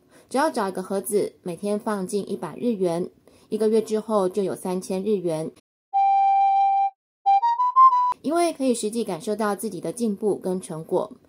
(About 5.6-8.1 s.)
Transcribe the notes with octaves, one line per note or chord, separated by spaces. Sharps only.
G5
G5
A#5
B5
C6
B5